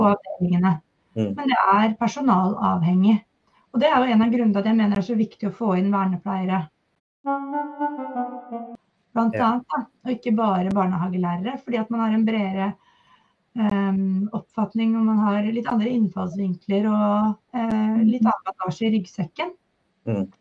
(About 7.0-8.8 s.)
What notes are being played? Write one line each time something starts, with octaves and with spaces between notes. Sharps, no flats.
C#4
D4
D4
C4
B3
A#3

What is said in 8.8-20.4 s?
Blant annet, og ikke bare barnehagelærere. Fordi at man har en bredere um, oppfatning og man har litt andre innfallsvinkler og uh, litt annen bagasje i ryggsekken. Mm.